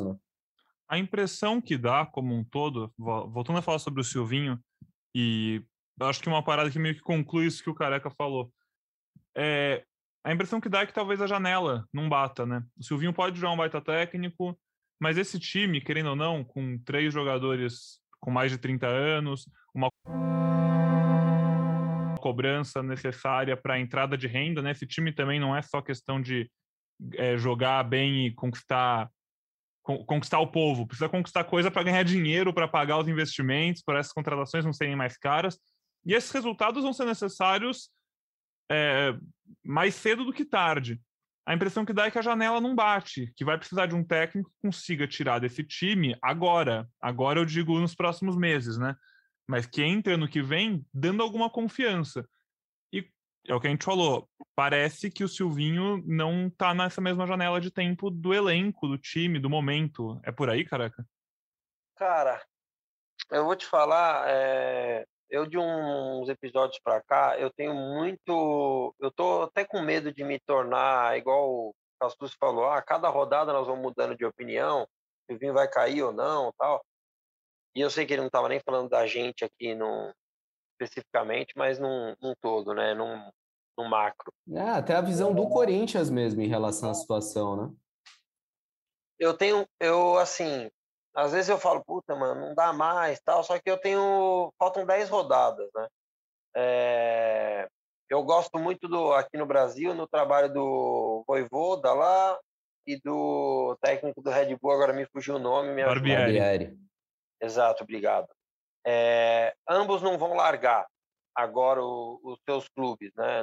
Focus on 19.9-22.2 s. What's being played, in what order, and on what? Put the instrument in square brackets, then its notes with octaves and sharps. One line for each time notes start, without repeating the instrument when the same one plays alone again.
[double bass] E3 C4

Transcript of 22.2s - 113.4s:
cobrança necessária para a entrada de renda, né? Esse time também não é só questão de é, jogar bem e conquistar conquistar o povo, precisa conquistar coisa para ganhar dinheiro, para pagar os investimentos, para essas contratações não serem mais caras. E esses resultados vão ser necessários é, mais cedo do que tarde. A impressão que dá é que a janela não bate, que vai precisar de um técnico que consiga tirar desse time agora. Agora eu digo nos próximos meses, né? Mas que entra no que vem dando alguma confiança. E é o que a gente falou, parece que o Silvinho não tá nessa mesma janela de tempo do elenco, do time, do momento. É por aí, careca? Cara, eu vou te falar, é... eu de uns episódios para cá, eu tenho muito. Eu tô até com medo de me tornar igual o Castus falou, ah, cada rodada nós vamos mudando de opinião, o Silvinho vai cair ou não tal. E eu sei que ele não estava nem falando da gente aqui no, especificamente, mas num, num todo, né? Num, num macro. É, até a visão do Corinthians mesmo em relação à situação, né? Eu tenho, eu assim, às vezes eu falo, puta, mano, não dá mais, tal, só que eu tenho, faltam 10 rodadas, né? É, eu gosto muito do, aqui no Brasil, no trabalho do Voivoda lá e do técnico do Red Bull, agora me fugiu o nome, me Barbieri. Exato, obrigado. É, ambos não vão largar. agora o, os seus clubes, né?